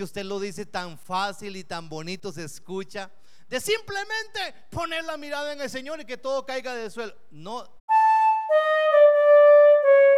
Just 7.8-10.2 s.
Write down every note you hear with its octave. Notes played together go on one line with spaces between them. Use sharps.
A5
D#5
D5
D5
C#5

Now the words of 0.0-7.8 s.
usted lo dice tan fácil y tan bonito se escucha, de simplemente poner la mirada en el Señor y que todo caiga del suelo. No,